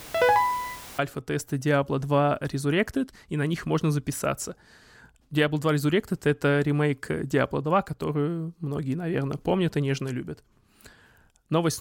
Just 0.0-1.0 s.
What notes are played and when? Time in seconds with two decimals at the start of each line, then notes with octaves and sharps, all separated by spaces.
0.14 E5
0.22 B4
0.29 G#5
0.36 B5